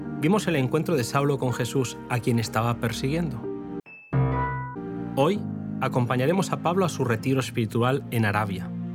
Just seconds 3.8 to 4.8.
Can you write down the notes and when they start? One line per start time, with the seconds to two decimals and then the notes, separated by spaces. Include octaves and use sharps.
3.86 E7
4.13 C2
4.32 B4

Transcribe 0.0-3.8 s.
vimos el encuentro de Saulo con Jesús a quien estaba persiguiendo.